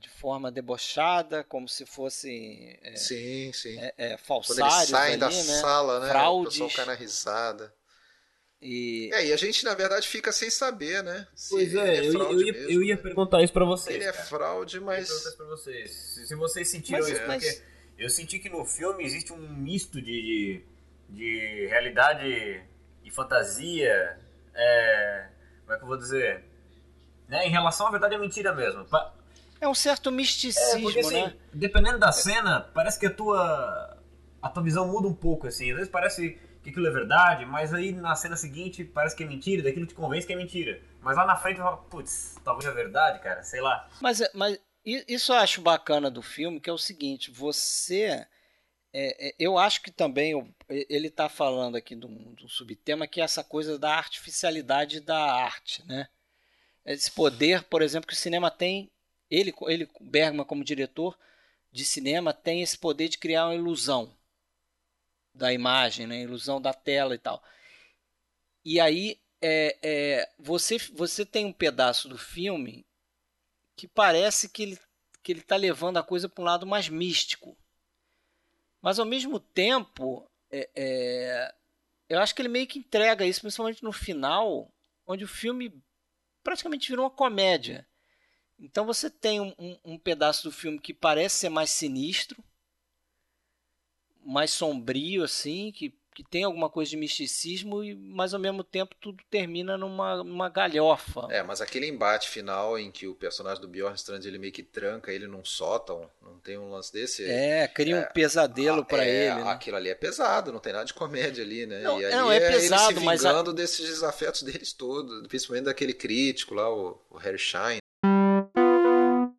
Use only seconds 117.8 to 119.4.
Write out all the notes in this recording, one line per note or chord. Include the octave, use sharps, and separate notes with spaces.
G3
B3 F4
B3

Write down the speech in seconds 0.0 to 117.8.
De forma debochada, como se fossem é, sim, sim. É, é, falsários Quando eles saem ali, da né? sala, né? Fraudes. O pessoal cai na risada. E... É, e a gente, na verdade, fica sem saber, né? Se pois é, é eu, eu, ia, mesmo, eu ia perguntar isso pra vocês. Ele é fraude, mas. Eu ia perguntar pra vocês. Se, se vocês sentiram mas, isso, mas... porque eu senti que no filme existe um misto de, de, de realidade e fantasia. É, como é que eu vou dizer? Né, em relação à verdade e à mentira mesmo. É um certo misticismo, é, porque, assim, né? Dependendo da cena, parece que a tua, a tua visão muda um pouco, assim. Às vezes parece que aquilo é verdade, mas aí na cena seguinte parece que é mentira, daquilo te convence que é mentira. Mas lá na frente fala, putz, talvez é verdade, cara, sei lá. Mas, mas isso eu acho bacana do filme, que é o seguinte, você. É, é, eu acho que também ele está falando aqui de um, subtema que é essa coisa da artificialidade da arte, né? Esse poder, por exemplo, que o cinema tem, ele, ele Bergman como diretor de cinema tem esse poder de criar uma ilusão da imagem, né? ilusão da tela e tal. E aí é, é, você, você tem um pedaço do filme que parece que ele que ele está levando a coisa para um lado mais místico. Mas ao mesmo tempo, é, é, eu acho que ele meio que entrega isso, principalmente no final, onde o filme praticamente virou uma comédia. Então você tem um, um, um pedaço do filme que parece ser mais sinistro, mais sombrio, assim, que, que tem alguma coisa de misticismo, e, mas ao mesmo tempo tudo termina numa, numa galhofa. É, mas aquele embate final em que o personagem do Bjornstrand ele meio que tranca ele num sótão, não tem um lance desse? É, cria é, um pesadelo para é, ele. Né? Aquilo ali é pesado, não tem nada de comédia ali, né? Não, e aí não, é, é pesado, ele se mas. A... desses desafetos deles todos, principalmente daquele crítico lá, o, o Hershine,